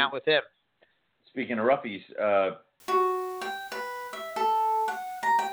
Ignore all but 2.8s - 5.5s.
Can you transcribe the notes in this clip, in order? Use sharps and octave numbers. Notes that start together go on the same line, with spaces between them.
F#4
G5
B4
E5
A4
F#5
A#5
G5